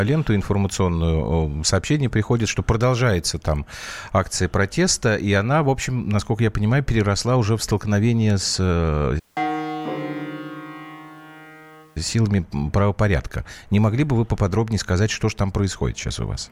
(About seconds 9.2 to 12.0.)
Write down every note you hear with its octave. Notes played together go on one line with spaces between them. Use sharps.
D#3 F#5
D3 F#3 C5